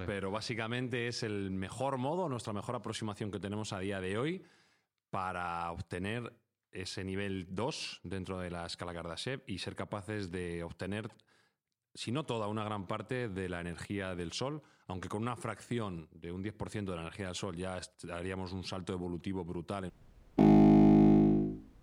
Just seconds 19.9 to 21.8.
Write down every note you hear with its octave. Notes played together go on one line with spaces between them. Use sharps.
G#1